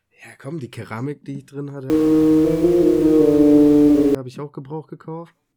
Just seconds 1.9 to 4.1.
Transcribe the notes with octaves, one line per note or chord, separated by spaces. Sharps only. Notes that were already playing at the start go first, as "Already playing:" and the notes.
Already playing: D#3
E3
F3
D#3
D#3
D3
D3
C#3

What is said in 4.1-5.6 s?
habe ich auch Gebrauch gekauft.